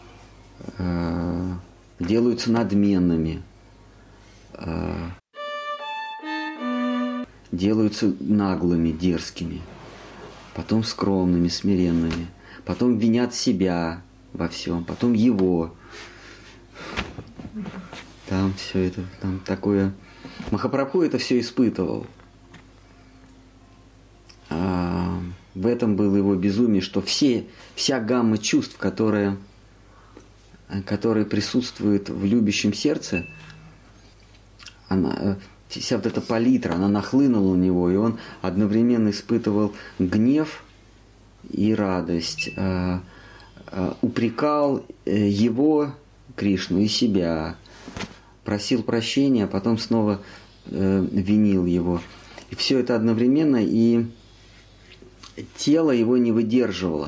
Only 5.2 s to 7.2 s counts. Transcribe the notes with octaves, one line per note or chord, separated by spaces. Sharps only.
D5
A5
D#4 A5
B3 D5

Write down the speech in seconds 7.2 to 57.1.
делаются наглыми, дерзкими потом скромными, смиренными, потом винят себя во всем, потом его. Там все это, там такое... Махапрабху это все испытывал. А, в этом было его безумие, что все, вся гамма чувств, которые, которые присутствуют в любящем сердце, она, э, вся вот эта палитра, она нахлынула у него, и он одновременно испытывал гнев и радость, э, э, упрекал его, Кришну, и себя, просил прощения, а потом снова винил его. И все это одновременно, и тело его не выдерживало.